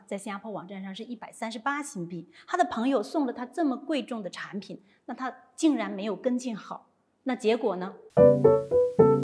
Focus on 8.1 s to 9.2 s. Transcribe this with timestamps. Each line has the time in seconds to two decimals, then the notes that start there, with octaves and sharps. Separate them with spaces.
8.17 C#3 G3 B3 B4 D5
8.44 A4 C#5
8.71 B4
8.98 C#3 G3 B3 A4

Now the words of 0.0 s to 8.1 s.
在新加坡网站上是一百三十八新币。他的朋友送了他这么贵重的产品，那他竟然没有跟进好。那结果呢？